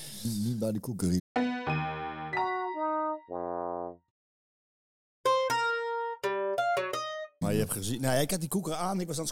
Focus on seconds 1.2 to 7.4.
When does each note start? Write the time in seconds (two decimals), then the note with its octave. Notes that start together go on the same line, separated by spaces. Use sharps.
1.36 B3
1.67 D#2 D#7
2.33 F#4 A#5 B6
2.74 D#4
3.30 F2
5.25 C5
5.50 A#4
6.24 G3
6.58 F5
6.77 F#3
6.93 D#5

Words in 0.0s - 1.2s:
Niet bij de koeker hier.